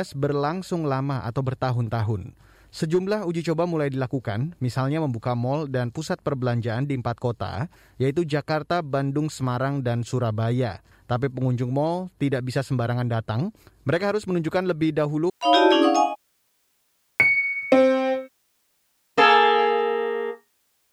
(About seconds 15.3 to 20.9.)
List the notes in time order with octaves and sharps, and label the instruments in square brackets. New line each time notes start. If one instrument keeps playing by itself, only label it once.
[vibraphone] D#4 C#5 F5 B5
E4 F#4 G4 D5 D#5 A5
C#4 D4 E4 G#4 D5
F5 F#5 C#6 D#6
D#5 G#5
[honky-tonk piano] C#7
C4
[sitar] A#3 G#4 A4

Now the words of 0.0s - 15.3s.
berlangsung lama atau bertahun-tahun. Sejumlah uji coba mulai dilakukan, misalnya membuka mal dan pusat perbelanjaan di empat kota, yaitu Jakarta, Bandung, Semarang, dan Surabaya. Tapi pengunjung mal tidak bisa sembarangan datang. Mereka harus menunjukkan lebih dahulu